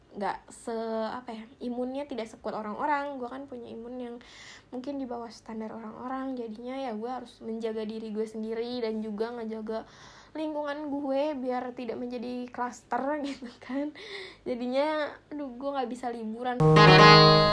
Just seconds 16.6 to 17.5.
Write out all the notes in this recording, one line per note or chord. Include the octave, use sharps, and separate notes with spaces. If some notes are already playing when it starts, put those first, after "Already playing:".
Already playing: D#3
G#3
F#3
G#3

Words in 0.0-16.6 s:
nggak se apa ya imunnya tidak sekuat orang-orang. Gue kan punya imun yang mungkin di bawah standar orang-orang. Jadinya ya gue harus menjaga diri gue sendiri dan juga ngejaga lingkungan gue biar tidak menjadi klaster gitu kan. Jadinya aduh gue nggak bisa liburan.